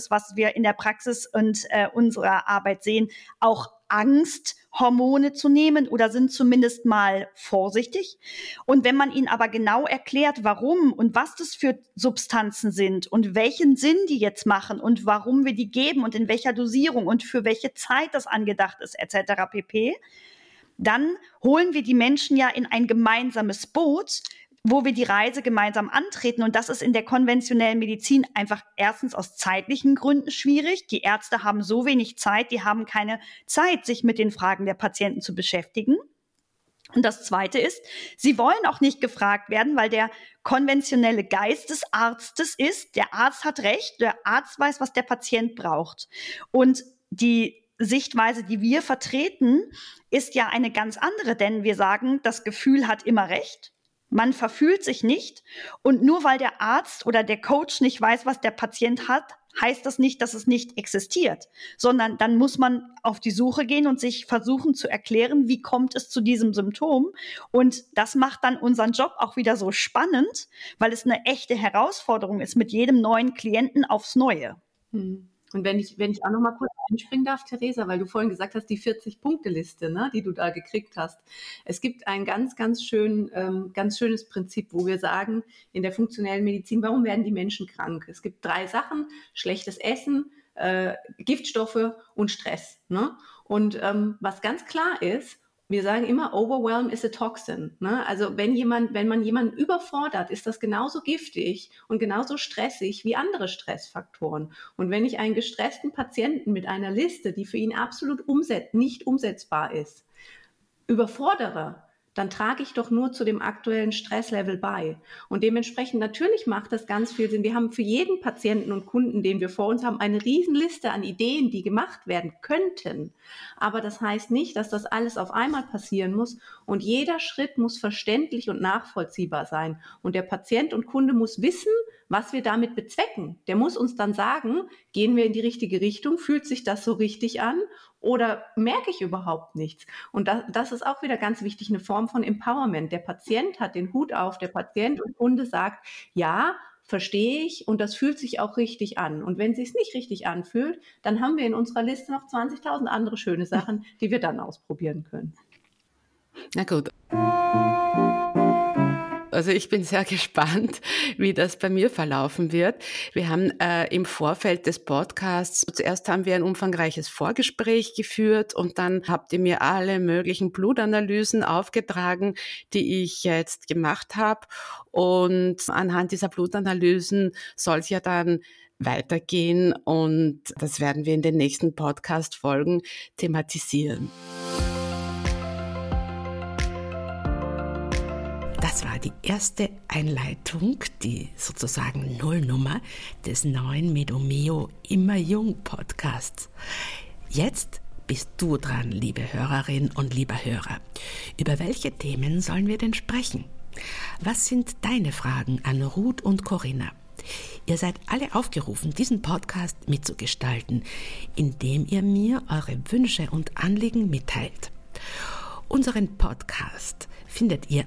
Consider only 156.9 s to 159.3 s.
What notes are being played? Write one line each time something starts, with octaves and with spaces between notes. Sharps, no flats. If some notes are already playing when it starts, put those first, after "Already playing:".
A#2 A3 E4 F4
A#2 A3 E4
F3 A#3 D4 G4
F3 A#3 D4 F4 G4
C#3 G3 C#4 E4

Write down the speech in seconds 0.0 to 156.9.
ist, was wir in der Praxis und äh, unserer Arbeit sehen, auch Angst, Hormone zu nehmen oder sind zumindest mal vorsichtig. Und wenn man ihnen aber genau erklärt, warum und was das für Substanzen sind und welchen Sinn die jetzt machen und warum wir die geben und in welcher Dosierung und für welche Zeit das angedacht ist, etc. pp., dann holen wir die Menschen ja in ein gemeinsames Boot, wo wir die Reise gemeinsam antreten. Und das ist in der konventionellen Medizin einfach erstens aus zeitlichen Gründen schwierig. Die Ärzte haben so wenig Zeit, die haben keine Zeit, sich mit den Fragen der Patienten zu beschäftigen. Und das Zweite ist, sie wollen auch nicht gefragt werden, weil der konventionelle Geist des Arztes ist, der Arzt hat recht, der Arzt weiß, was der Patient braucht. Und die Sichtweise, die wir vertreten, ist ja eine ganz andere, denn wir sagen, das Gefühl hat immer recht. Man verfühlt sich nicht. Und nur weil der Arzt oder der Coach nicht weiß, was der Patient hat, heißt das nicht, dass es nicht existiert, sondern dann muss man auf die Suche gehen und sich versuchen zu erklären, wie kommt es zu diesem Symptom. Und das macht dann unseren Job auch wieder so spannend, weil es eine echte Herausforderung ist mit jedem neuen Klienten aufs Neue. Hm. Und wenn ich, wenn ich auch noch mal kurz einspringen darf, Theresa, weil du vorhin gesagt hast, die 40-Punkte-Liste, ne, die du da gekriegt hast. Es gibt ein ganz, ganz schön, ähm, ganz schönes Prinzip, wo wir sagen, in der funktionellen Medizin, warum werden die Menschen krank? Es gibt drei Sachen, schlechtes Essen, äh, Giftstoffe und Stress. Ne? Und ähm, was ganz klar ist, wir sagen immer, overwhelm is a toxin. Ne? Also wenn jemand, wenn man jemanden überfordert, ist das genauso giftig und genauso stressig wie andere Stressfaktoren. Und wenn ich einen gestressten Patienten mit einer Liste, die für ihn absolut umset nicht umsetzbar ist, überfordere, dann trage ich doch nur zu dem aktuellen Stresslevel bei. Und dementsprechend natürlich macht das ganz viel Sinn. Wir haben für jeden Patienten und Kunden, den wir vor uns haben, eine Riesenliste an Ideen, die gemacht werden könnten. Aber das heißt nicht, dass das alles auf einmal passieren muss. Und jeder Schritt muss verständlich und nachvollziehbar sein. Und der Patient und Kunde muss wissen, was wir damit bezwecken. Der muss uns dann sagen, gehen wir in die richtige Richtung, fühlt sich das so richtig an oder merke ich überhaupt nichts? Und das, das ist auch wieder ganz wichtig, eine Form von Empowerment. Der Patient hat den Hut auf, der Patient und Kunde sagt, ja, verstehe ich und das fühlt sich auch richtig an. Und wenn es sich nicht richtig anfühlt, dann haben wir in unserer Liste noch 20.000 andere schöne Sachen, die wir dann ausprobieren können. Na gut,